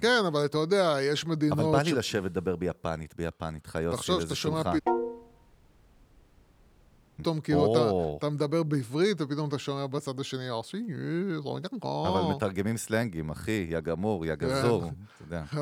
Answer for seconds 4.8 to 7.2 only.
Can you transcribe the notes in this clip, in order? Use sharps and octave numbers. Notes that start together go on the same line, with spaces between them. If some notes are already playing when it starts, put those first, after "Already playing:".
B3 F4 A#4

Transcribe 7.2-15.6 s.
פתאום, כאילו, או, אתה, אתה מדבר בעברית, ופתאום אתה שומע בצד השני, ארסי, אבל מתרגמים סלנגים, אחי, יא גמור, יא גזור, אתה יודע.